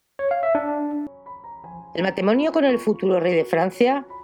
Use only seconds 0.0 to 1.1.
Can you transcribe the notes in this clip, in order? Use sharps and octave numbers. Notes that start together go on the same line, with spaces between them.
C#5
F5
E5
D4